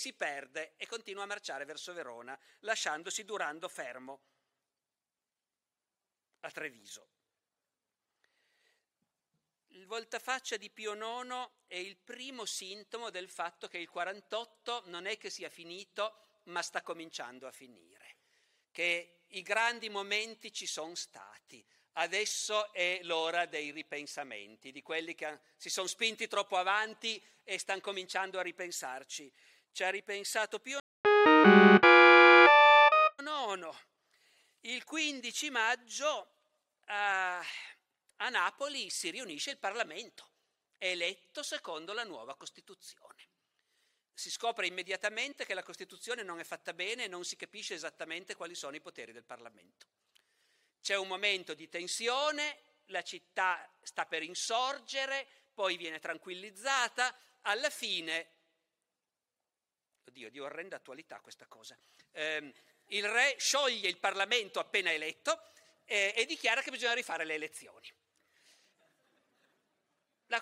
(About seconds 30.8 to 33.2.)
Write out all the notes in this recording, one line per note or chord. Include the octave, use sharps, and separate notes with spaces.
G#4
D#4 A#4
G3 G#3 F#4
F4 B4 G#5 D6
D5 A5
D#5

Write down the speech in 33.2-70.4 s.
IX. Il 15 maggio a, a Napoli si riunisce il Parlamento eletto secondo la nuova Costituzione. Si scopre immediatamente che la Costituzione non è fatta bene e non si capisce esattamente quali sono i poteri del Parlamento. C'è un momento di tensione, la città sta per insorgere, poi viene tranquillizzata, alla fine, oddio, di orrenda attualità questa cosa, eh, il re scioglie il Parlamento appena eletto eh, e dichiara che bisogna rifare le elezioni. La